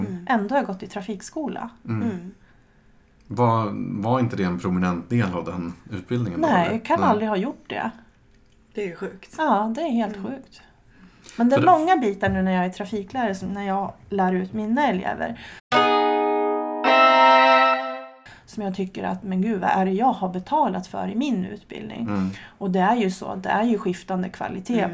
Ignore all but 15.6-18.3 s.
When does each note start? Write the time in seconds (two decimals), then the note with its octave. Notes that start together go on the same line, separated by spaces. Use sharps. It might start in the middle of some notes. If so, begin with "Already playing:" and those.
15.72 B3 D#4 G#4
16.84 C4 E5 A#5 E6